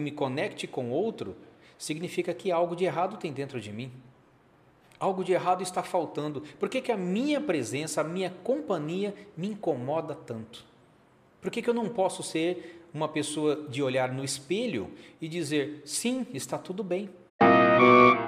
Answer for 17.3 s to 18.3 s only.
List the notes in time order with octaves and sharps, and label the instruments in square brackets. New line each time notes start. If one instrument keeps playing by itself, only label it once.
[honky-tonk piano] C2 A#2 [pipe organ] D#5
[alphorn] B2 [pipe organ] C#6 D6